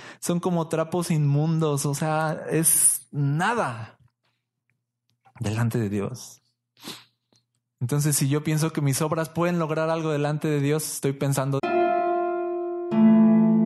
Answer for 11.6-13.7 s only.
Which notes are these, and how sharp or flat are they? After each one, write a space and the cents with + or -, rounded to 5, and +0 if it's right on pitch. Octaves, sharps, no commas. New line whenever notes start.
F4 +0 E5 -10
E3 +20 A3 +0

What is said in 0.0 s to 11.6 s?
son como trapos inmundos. O sea, es nada delante de Dios. Entonces, si yo pienso que mis obras pueden lograr algo delante de Dios, estoy pensando